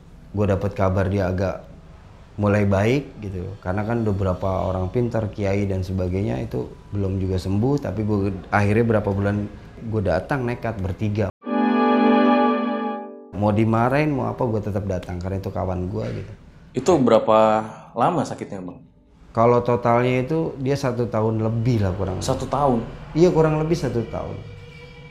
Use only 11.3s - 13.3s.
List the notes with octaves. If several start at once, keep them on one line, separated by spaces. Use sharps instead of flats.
A3 B3 D4 G4 D5 G#5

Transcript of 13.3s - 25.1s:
Mau dimarahin mau apa gue tetap datang. Karena itu kawan gue gitu. Itu berapa lama sakitnya bang? Kalau totalnya itu dia satu tahun lebih lah kurang Satu tahun. iya kurang lebih satu tahun